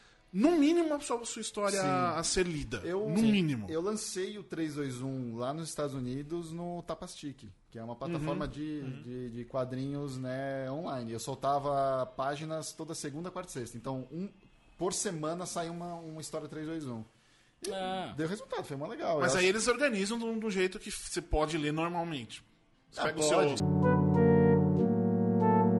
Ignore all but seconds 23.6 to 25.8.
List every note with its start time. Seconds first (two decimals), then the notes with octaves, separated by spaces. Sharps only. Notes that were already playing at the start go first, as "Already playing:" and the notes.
Already playing: F#2 D3 F#3
23.83 B3 B4
24.15 A#3 A#4
24.78 A2 F#3 A#3
25.41 A3 A4